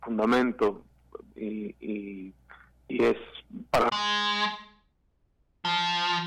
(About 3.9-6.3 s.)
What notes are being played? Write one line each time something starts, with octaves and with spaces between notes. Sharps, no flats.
G#3
F3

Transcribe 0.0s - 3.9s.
fundamento y, y, es para